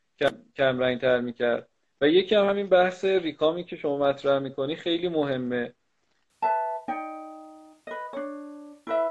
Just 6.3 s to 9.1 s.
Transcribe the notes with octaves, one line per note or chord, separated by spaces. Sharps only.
B4 E5 A5
D#4 D5 G5
B4 D#5
D4 C#5
E4 B4 E5